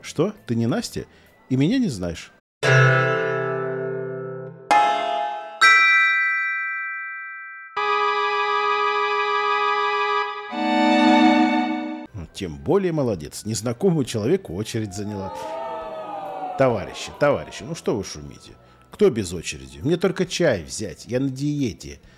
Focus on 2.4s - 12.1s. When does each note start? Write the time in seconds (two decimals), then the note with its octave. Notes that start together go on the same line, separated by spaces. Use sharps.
2.63 C3 D#3 E3 A4
4.71 A3 F4 G#4
5.61 E6 G6 B6 D7
7.77 G#4 B5 D6 D#6
10.52 A3 B3 D#4 D5 F#5 A5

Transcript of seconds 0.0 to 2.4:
Что? Ты не Настя? И меня не знаешь?